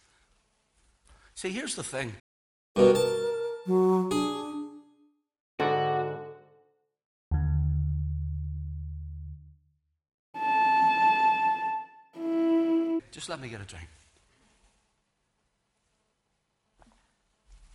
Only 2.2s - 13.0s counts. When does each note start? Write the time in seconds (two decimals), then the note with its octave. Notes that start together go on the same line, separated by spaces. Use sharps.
2.76 G2 B2 A#4
2.95 A5
3.66 F#3
4.11 D4 G#4
5.60 G#2 D3 F#4 A4 D5
7.31 D#2 D3
10.39 A5
12.18 E4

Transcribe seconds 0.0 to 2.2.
See, here's the thing.